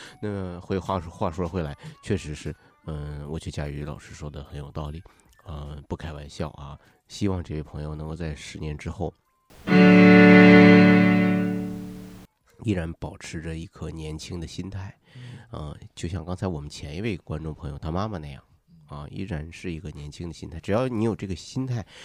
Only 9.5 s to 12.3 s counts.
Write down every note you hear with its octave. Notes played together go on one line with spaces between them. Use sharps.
A2 D3 F#3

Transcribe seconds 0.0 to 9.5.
那么回话说话说回来，确实是，嗯，我觉得佳宇老师说的很有道理，呃，不开玩笑啊，希望这位朋友能够在十年之后。